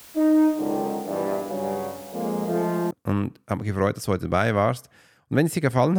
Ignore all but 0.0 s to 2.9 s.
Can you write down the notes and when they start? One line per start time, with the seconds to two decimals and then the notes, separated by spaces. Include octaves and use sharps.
0.16 D#4
0.57 C#2 F#2 D3 D#3
1.06 A#1 G2 B2 E3
1.49 G2 C#3 F#3
2.13 F2 G#3 A#3
2.47 F3 G#3 A3